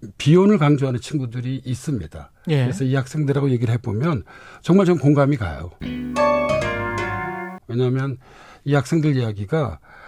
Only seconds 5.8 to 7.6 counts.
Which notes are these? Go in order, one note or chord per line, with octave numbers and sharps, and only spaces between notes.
D2 A3 B3
C3 C#5 D5 A5 C#6 D6 G#6
C#2 G#2 D#5
G#1 G2 A#3 F4
F#3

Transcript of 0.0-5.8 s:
비혼을 강조하는 친구들이 있습니다. 예. 그래서 이 학생들하고 얘기를 해보면 정말 좀 공감이 가요.